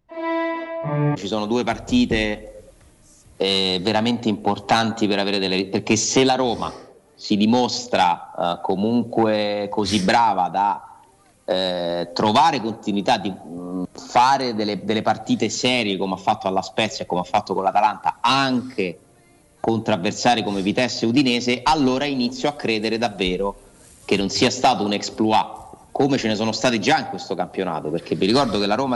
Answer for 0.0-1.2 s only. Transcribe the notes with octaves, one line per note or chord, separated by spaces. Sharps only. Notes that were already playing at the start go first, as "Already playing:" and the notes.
E4
D3